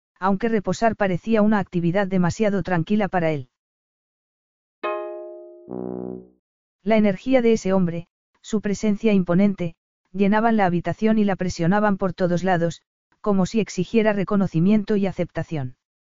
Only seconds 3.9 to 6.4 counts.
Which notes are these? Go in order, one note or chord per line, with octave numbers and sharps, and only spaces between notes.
F4 G#4 D#5
B1